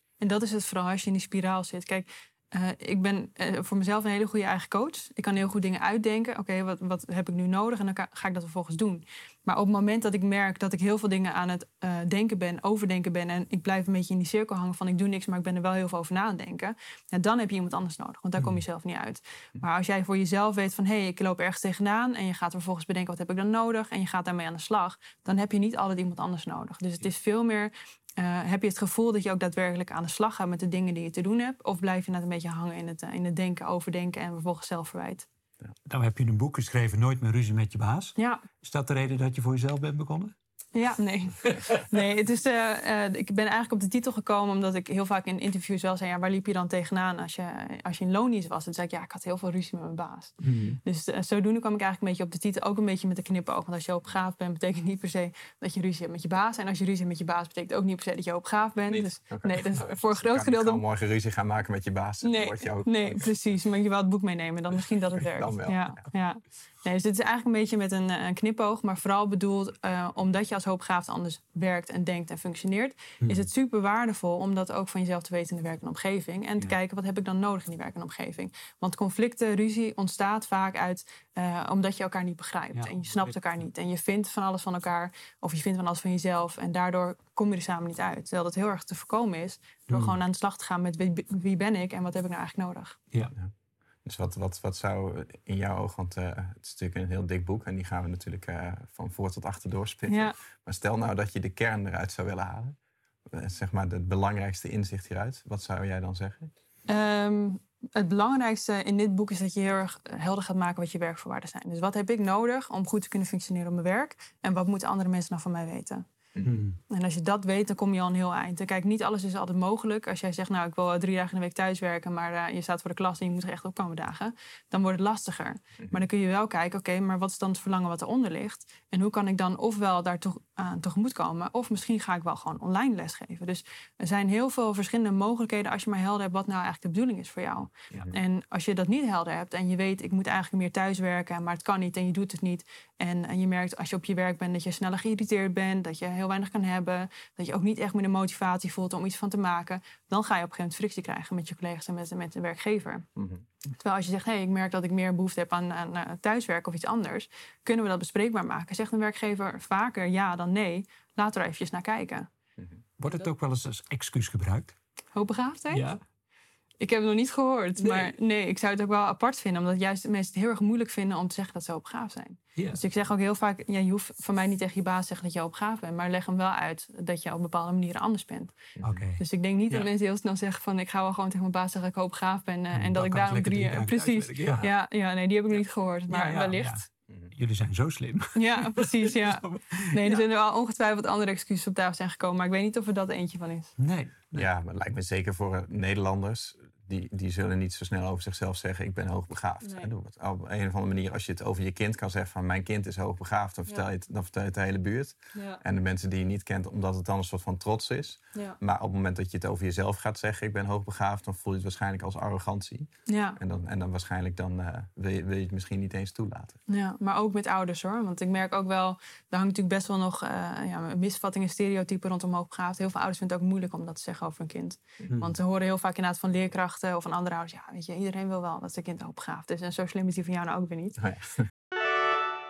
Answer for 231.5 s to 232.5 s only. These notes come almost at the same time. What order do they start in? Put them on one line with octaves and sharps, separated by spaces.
F#4 A4 E5 D5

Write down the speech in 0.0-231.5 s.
En dat is het vooral als je in die spiraal zit. Kijk, eh, ik ben eh, voor mezelf een hele goede eigen coach. Ik kan heel goed dingen uitdenken. Oké, wat, wat heb ik nu nodig? En dan ga ik dat vervolgens doen. Maar op het moment dat ik merk dat ik heel veel dingen aan het eh, denken ben, overdenken ben. En ik blijf een beetje in die cirkel hangen van ik doe niks, maar ik ben er wel heel veel over na aan het denken. Ja, dan heb je iemand anders nodig, want daar kom je zelf niet uit. Maar als jij voor jezelf weet van hé, hey, ik loop ergens tegenaan. En je gaat vervolgens bedenken wat heb ik dan nodig. En je gaat daarmee aan de slag. Dan heb je niet altijd iemand anders nodig. Dus het is veel meer eh, heb je het gevoel dat je ook daadwerkelijk aan de slag gaat met de dingen die je te doen hebt? Of blijf je net een beetje hangen in het, eh, in het denken, overdenken en vervolgens zelfverwijt? Nou heb je een boek geschreven, Nooit meer ruzie met je baas. Ja, Is dat de reden dat je voor jezelf bent begonnen? Ja, nee. nee het is, eh, eh, ik ben eigenlijk op de titel gekomen omdat ik heel vaak in interviews wel zei: ja, waar liep je dan tegenaan als je, als je in loondienst was? En toen zei ik: ja, ik had heel veel ruzie met mijn baas. Dus eh, zodoende kwam ik eigenlijk een beetje op de titel, ook een beetje met de knipoog. Want als je hoopgaaf bent, betekent niet per se dat je ruzie hebt met je baas. En als je ruzie hebt met je baas, betekent ook niet per se dat je hoopgaaf bent. Niet? Dus, Oké. nee, dus voor een Je groot kan gedeelte gewoon morgen ruzie gaan maken met je baas. Nee, je ook, nee, precies. Maar je wel het boek meenemen, dan misschien dat het werkt. Dan wel, Ja, ja. Nee, dus dit is eigenlijk een beetje met een, eh, een knipoog, maar vooral bedoeld eh, omdat je als hoopgaafd anders werkt en denkt en functioneert, is het super waardevol om dat ook van jezelf te weten in de werkende omgeving en te kijken wat heb ik dan nodig in die werkende omgeving. Want conflicten, ruzie ontstaat vaak uit eh, omdat je elkaar niet begrijpt Ja, en je snapt elkaar niet en je vindt van alles van elkaar of je vindt van alles van jezelf en daardoor kom je er samen niet uit. Terwijl dat heel erg te voorkomen is door gewoon aan de slag te gaan met wie, wie ben ik en wat heb ik nou eigenlijk nodig. Ja. Dus wat, wat, wat zou in jouw oog, want eh, het is natuurlijk een heel dik boek en die gaan we natuurlijk eh, van voor tot achter doorspitten. Ja. Maar stel nou dat je de kern eruit zou willen halen, eh, zeg maar het belangrijkste inzicht hieruit, wat zou jij dan zeggen? Ehm, het belangrijkste in dit boek is dat je heel erg helder gaat maken wat je werkvoorwaarden zijn. Dus wat heb ik nodig om goed te kunnen functioneren op mijn werk? En wat moeten andere mensen nou van mij weten? Hmm. En als je dat weet, dan kom je al een heel eind. En kijk, niet alles is altijd mogelijk. Als jij zegt, nou, ik wil drie dagen in de week thuiswerken, maar eh, je staat voor de klas en je moet er echt op komen dagen, dan wordt het lastiger. Maar dan kun je wel kijken, oké, maar wat is dan het verlangen wat eronder ligt? En hoe kan ik dan ofwel daar toch aan tegemoet komen, of misschien ga ik wel gewoon online lesgeven. Dus er zijn heel veel verschillende mogelijkheden als je maar helder hebt wat nou eigenlijk de bedoeling is voor jou. Ja. En als je dat niet helder hebt en je weet, ik moet eigenlijk meer thuiswerken, maar het kan niet en je doet het niet. En, en je merkt als je op je werk bent dat je sneller geïrriteerd bent, dat je heel weinig kan hebben, dat je ook niet echt meer de motivatie voelt om iets van te maken, dan ga je op een gegeven moment frictie krijgen met je collega's en met, met de werkgever. Mhm. Terwijl als je zegt, hé, hey, ik merk dat ik meer behoefte heb aan, aan eh, thuiswerken of iets anders, kunnen we dat bespreekbaar maken? Zegt een werkgever vaker ja dan nee, laten we er eventjes naar kijken. Wordt het ook wel eens als excuus gebruikt? Hoogbegaafdheid? Ik heb het nog niet gehoord. Maar nee, ik zou het ook wel apart vinden. Omdat juist mensen het heel erg moeilijk vinden om te zeggen dat ze hoogbegaafd zijn. Ja. Dus ik zeg ook heel vaak, ja, je hoeft van mij niet tegen je baas te zeggen dat je hoogbegaafd bent. Maar leg hem wel uit dat je op bepaalde manieren anders bent. Oké. Dus ik denk niet Ja. dat mensen heel snel zeggen van ik ga wel gewoon tegen mijn baas zeggen dat ik hoogbegaafd ben. eh, en dat ik daarom drie... precies. Ja. Ja, nee, die heb ik nog niet gehoord. Maar Ja, ja, wellicht. Jullie zijn zo slim. Ja, precies. Ja. Nee, er zullen wel ongetwijfeld andere excuses op tafel zijn gekomen. Maar ik weet niet of er dat eentje van is. Nee. Ja, maar het lijkt me zeker voor eh, Nederlanders. Die, die zullen niet zo snel over zichzelf zeggen: Ik ben hoogbegaafd. Nee. Op een of andere manier, als je het over je kind kan zeggen: van Mijn kind is hoogbegaafd, dan vertel je het, dan vertel je het de hele buurt. Ja. En de mensen die je niet kent, omdat het dan een soort van trots is. Ja. Maar op het moment dat je het over jezelf gaat zeggen: Ik ben hoogbegaafd, dan voel je het waarschijnlijk als arrogantie. Ja. En dan, en dan waarschijnlijk dan, eh, wil, je, wil je het misschien niet eens toelaten. Ja, maar ook met ouders hoor. Want ik merk ook wel, daar hangt natuurlijk best wel nog eh ja, misvattingen, stereotypen rondom hoogbegaafd. Heel veel ouders vinden het ook moeilijk om dat te zeggen over een kind. Want ze horen heel vaak inderdaad van leerkrachten of van andere ouders. Ja, weet je, iedereen wil wel dat zijn kind hoogbegaafd is. En zo slim is die van jou nou ook weer niet. Oh ja.